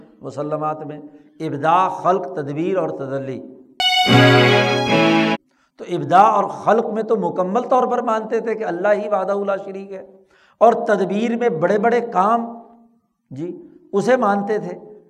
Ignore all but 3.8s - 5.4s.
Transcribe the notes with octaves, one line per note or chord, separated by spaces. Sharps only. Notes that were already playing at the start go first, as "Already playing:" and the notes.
Already playing: F#5
B2 G#3 C#4
G#5
E3 A3 C#4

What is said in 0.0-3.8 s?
مسلمات میں ابدا خلق، تدبیر اور تدلی۔